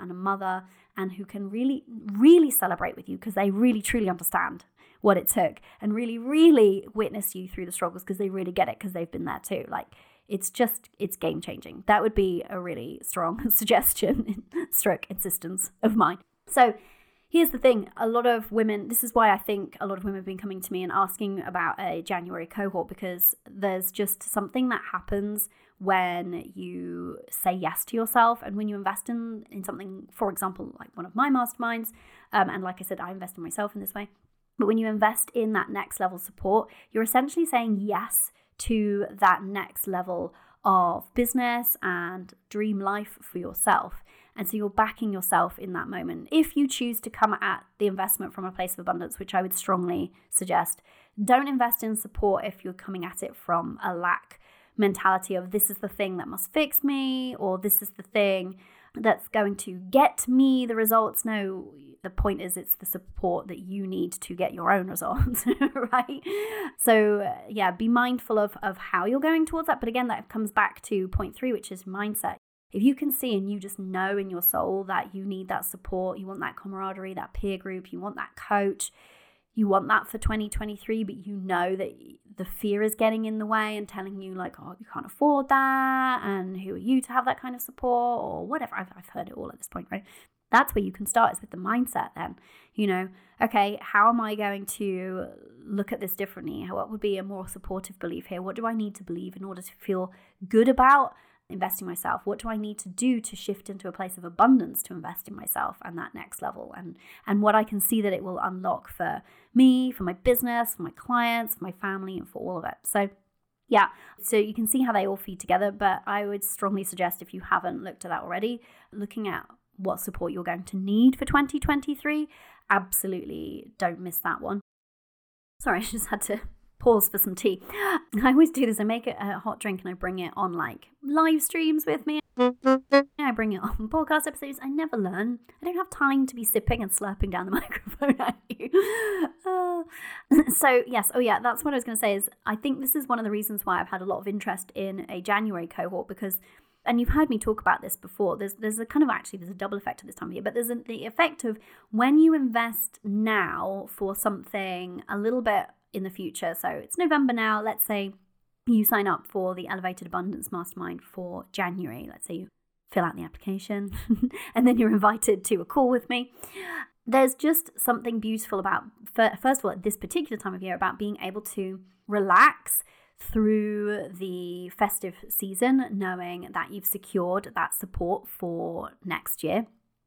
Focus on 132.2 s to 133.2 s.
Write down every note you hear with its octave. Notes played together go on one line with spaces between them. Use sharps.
B3
C4
C#4